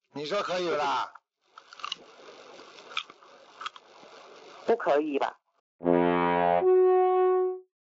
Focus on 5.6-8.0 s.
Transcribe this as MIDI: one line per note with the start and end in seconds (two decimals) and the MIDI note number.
5.83 6.61 41
6.62 7.52 66